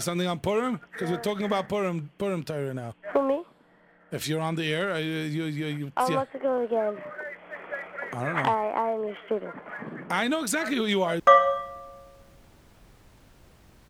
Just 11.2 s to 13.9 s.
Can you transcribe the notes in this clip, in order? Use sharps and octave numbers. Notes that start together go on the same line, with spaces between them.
C#5 F5 D6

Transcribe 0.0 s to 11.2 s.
something on Purim? Because we're talking about Purim, Purim Torah now. Who, me? If you're on the air, uh, you, you, you, Oh, yeah. what's it go again? I don't know. I, I am your student. I know exactly who you are,